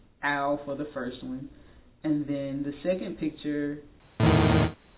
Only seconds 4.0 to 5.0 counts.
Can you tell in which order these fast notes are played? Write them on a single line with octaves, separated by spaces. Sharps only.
A2 D#3 E2